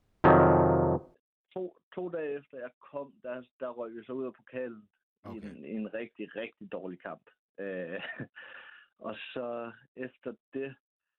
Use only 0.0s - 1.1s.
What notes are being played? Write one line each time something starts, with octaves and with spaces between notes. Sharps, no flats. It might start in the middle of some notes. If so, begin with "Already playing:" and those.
F2 C3 D#3 F3 F#3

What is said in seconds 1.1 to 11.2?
to, to dage efter jeg kom, der, der røg vi så ud af pokalen okay. i, en, i en rigtig, rigtig dårlig kamp. Øh, og så efter det,